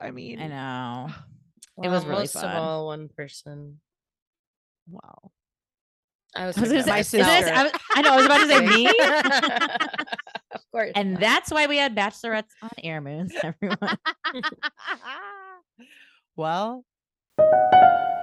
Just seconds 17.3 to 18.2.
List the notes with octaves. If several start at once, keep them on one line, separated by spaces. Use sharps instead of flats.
D#5
F#5
F#5
F5